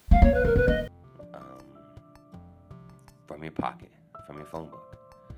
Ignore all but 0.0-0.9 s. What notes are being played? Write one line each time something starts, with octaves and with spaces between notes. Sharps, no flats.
A3 F5
A#3 C#5
B4
A3 A#4
B3 B4
A#3 D#5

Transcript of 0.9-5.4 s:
um, from your pocket, from your phone book,